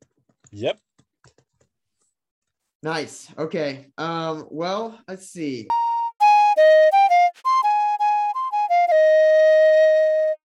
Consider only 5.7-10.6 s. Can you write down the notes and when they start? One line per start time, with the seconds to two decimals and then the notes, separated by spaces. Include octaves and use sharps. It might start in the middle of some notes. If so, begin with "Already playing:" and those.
Already playing: A#5
6.21 G#5
6.57 D#5
6.92 G5
7.10 F5
7.45 C6
7.63 G#5
7.99 G#5
8.35 C6
8.52 G#5
8.69 F5
8.88 F5
8.92 D#5